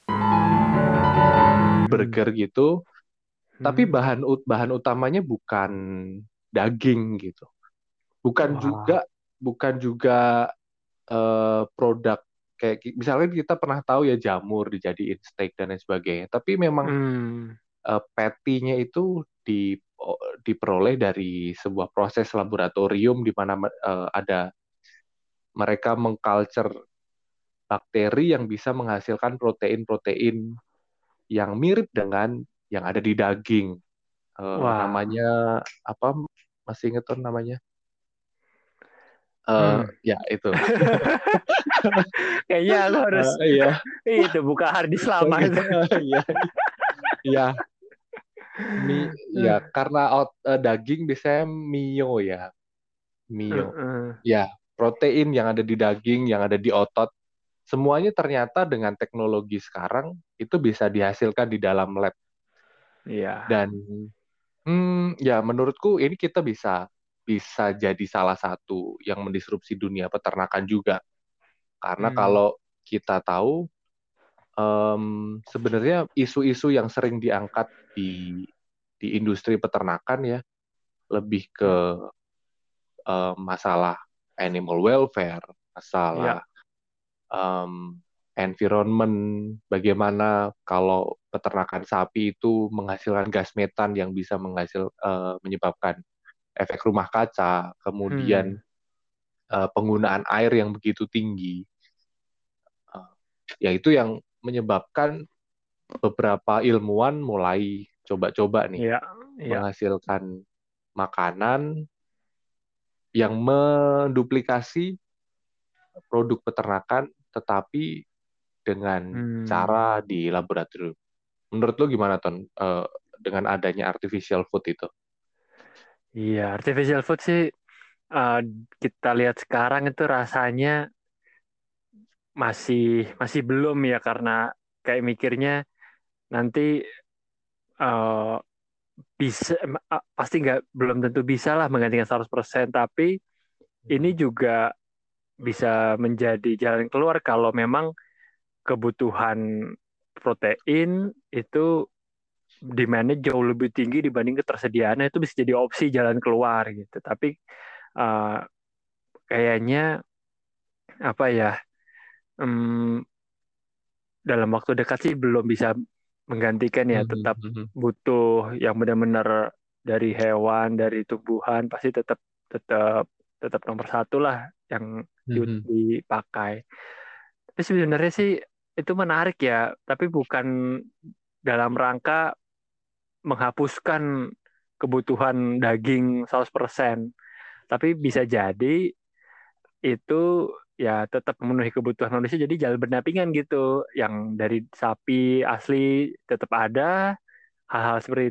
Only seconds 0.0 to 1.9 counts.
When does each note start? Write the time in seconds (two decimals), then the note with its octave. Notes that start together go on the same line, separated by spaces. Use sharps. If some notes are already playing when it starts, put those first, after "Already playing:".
0.09 G#2 B5
0.21 A5
0.31 E3 G#5
0.43 A5
0.51 D2
0.73 D3 F#3
0.94 F#2 A5
1.04 B5
1.14 D3 F#3 A5
1.24 B5
1.33 G#2 A5
1.59 E3